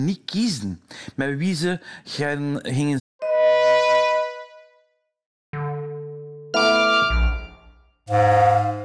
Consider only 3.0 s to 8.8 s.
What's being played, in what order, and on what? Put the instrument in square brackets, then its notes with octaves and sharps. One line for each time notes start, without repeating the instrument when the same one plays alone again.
[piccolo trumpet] B4 [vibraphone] D#5
[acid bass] D3
[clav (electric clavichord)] A3 B3 E4 [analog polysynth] D6 F6
[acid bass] A#1
[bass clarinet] G#2 [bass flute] F5